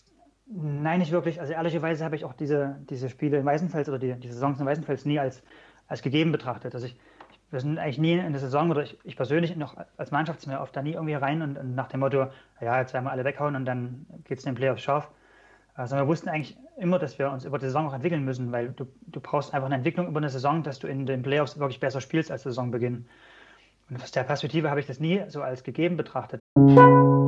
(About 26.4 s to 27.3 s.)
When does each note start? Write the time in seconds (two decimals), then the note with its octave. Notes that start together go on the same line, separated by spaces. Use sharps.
26.56 C#3
26.77 B4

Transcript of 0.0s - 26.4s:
nein, nicht wirklich. Also ehrlicherweise habe ich auch diese, diese Spiele in Weißenfels oder die, die Saisons in Weißenfels nie als, als gegeben betrachtet. Also ich, wir sind eigentlich nie in der Saison oder ich, ich persönlich noch als Mannschaftsmehr oft da nie irgendwie rein und, und, nach dem Motto, ja, jetzt werden wir alle weghauen und dann geht es in den Playoffs scharf. Also wir wussten eigentlich immer, dass wir uns über die Saison auch entwickeln müssen, weil du, du brauchst einfach eine Entwicklung über eine Saison, dass du in den Playoffs wirklich besser spielst als Saisonbeginn. Und aus der Perspektive habe ich das nie so als gegeben betrachtet.